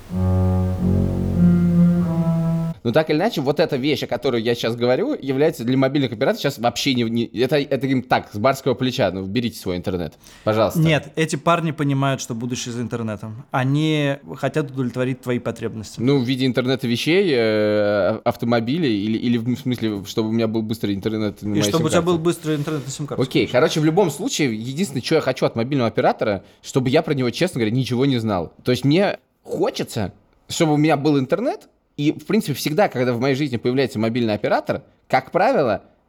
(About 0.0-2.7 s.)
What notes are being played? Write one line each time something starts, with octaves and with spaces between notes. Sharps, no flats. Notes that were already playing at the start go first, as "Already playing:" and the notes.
F#2
F#1
F3
F3
E3